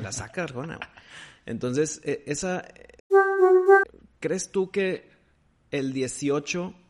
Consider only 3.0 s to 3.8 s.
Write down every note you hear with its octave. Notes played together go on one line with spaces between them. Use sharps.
G4
F#4
G4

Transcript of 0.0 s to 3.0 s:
La saca Arjona, Entonces, e, esa...